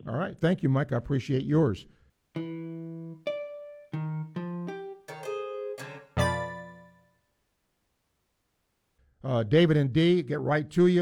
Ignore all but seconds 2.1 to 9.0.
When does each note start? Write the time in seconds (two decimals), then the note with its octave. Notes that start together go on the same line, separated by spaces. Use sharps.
2.36 E3
3.27 D5
3.93 D#3
4.36 F3
4.68 G4
5.08 D#3 A4 C#5
5.23 G#4 C5
5.78 D3 F#3 C4 C#4
6.17 F2 B2 F3 D5 B5 A6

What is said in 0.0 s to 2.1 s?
All right. Thank you, Mike. I appreciate yours.